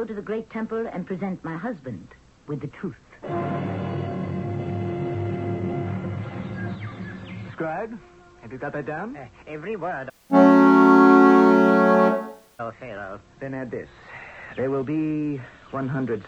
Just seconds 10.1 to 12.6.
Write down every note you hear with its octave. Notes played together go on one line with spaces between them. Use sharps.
F#3 A3 C#4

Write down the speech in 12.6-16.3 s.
O Pharaoh. Then add this. There will be 100